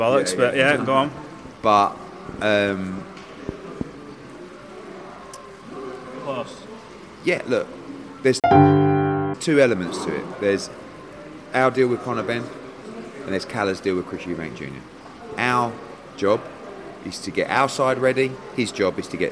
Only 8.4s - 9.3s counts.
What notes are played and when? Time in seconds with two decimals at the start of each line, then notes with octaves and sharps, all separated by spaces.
8.44 F5
8.51 G2 D3 G5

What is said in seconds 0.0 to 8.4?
bollocks, Yeah, but yeah. yeah, go on. but um, Close. yeah, look, there's